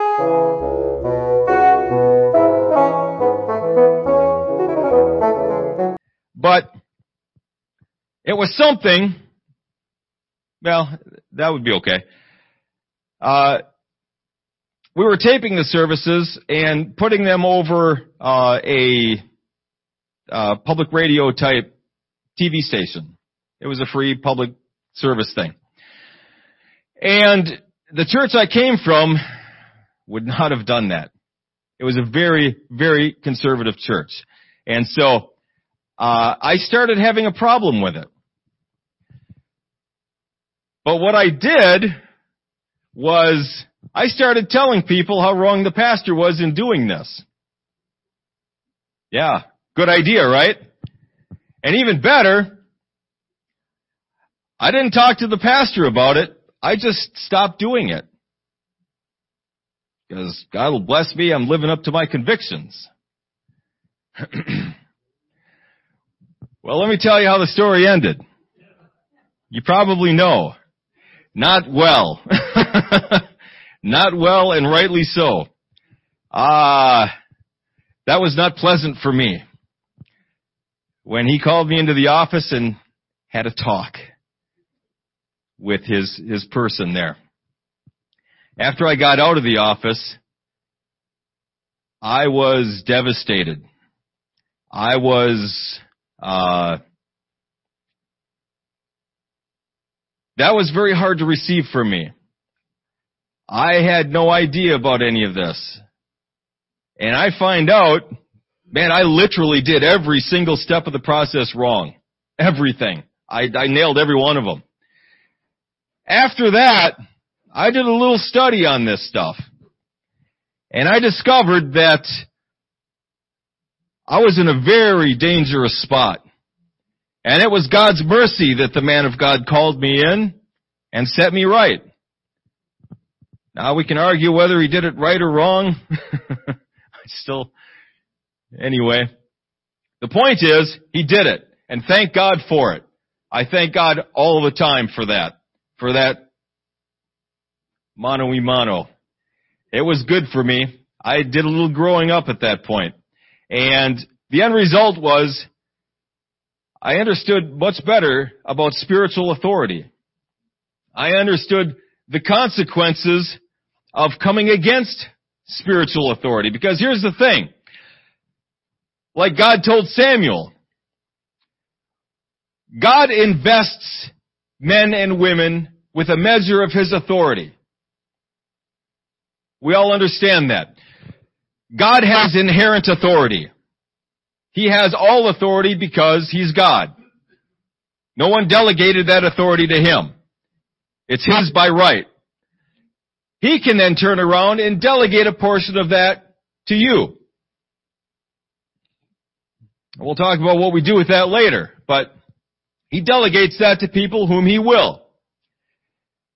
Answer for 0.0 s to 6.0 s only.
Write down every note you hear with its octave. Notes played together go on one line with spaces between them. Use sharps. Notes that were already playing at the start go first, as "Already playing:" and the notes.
Already playing: G#4
C#3 E3
C#2
B2
C#2 F#4
B2
G#2 E4
D#4
E3 C#4
G#2 B3
A3
E3
B3
E2 C#4
C#3 E3
F#4
E4
D#4
C#4
E2 B3
A3
C#3 E3
G#3
F#3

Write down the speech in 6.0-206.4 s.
but it was something, well, that would be okay. Uh, we were taping the services and putting them over uh, a uh, public radio type TV station. It was a free public service thing. And the church I came from would not have done that. It was a very, very conservative church. And so, uh, I started having a problem with it. But what I did was I started telling people how wrong the pastor was in doing this. Yeah, good idea, right? And even better, I didn't talk to the pastor about it. I just stopped doing it. Because God will bless me, I'm living up to my convictions. well, let me tell you how the story ended. You probably know. Not well. not well and rightly so. Ah, uh, that was not pleasant for me. When he called me into the office and had a talk with his, his person there. After I got out of the office, I was devastated. I was, uh, that was very hard to receive for me. I had no idea about any of this. And I find out, man, I literally did every single step of the process wrong. Everything. I, I nailed every one of them. After that, I did a little study on this stuff. And I discovered that I was in a very dangerous spot. And it was God's mercy that the man of God called me in and set me right. Now we can argue whether he did it right or wrong. I still, anyway. The point is, he did it. And thank God for it. I thank God all the time for that. For that mano y mano. It was good for me. I did a little growing up at that point. And the end result was I understood much better about spiritual authority. I understood the consequences of coming against spiritual authority. Because here's the thing. Like God told Samuel, God invests men and women with a measure of His authority. We all understand that. God has inherent authority. He has all authority because He's God. No one delegated that authority to Him. It's His by right. He can then turn around and delegate a portion of that to you. We'll talk about what we do with that later, but He delegates that to people whom He will.